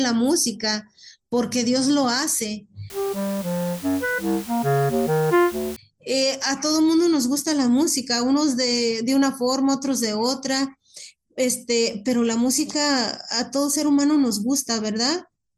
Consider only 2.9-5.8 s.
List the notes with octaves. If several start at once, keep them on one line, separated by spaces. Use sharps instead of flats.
G4
G3
F3
F#2
B4
C2
A#3
C#3
D#2
D#3
F4
D2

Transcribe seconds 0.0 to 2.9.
la música, porque Dios lo hace.